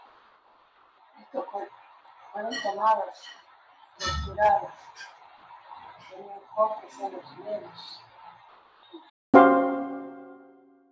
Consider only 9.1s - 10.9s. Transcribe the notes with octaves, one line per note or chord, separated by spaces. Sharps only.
C#4 F#4 G4 C5 F5 C6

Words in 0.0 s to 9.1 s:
Estos fueron tomadas, torturadas, tenían cortes en los dedos, en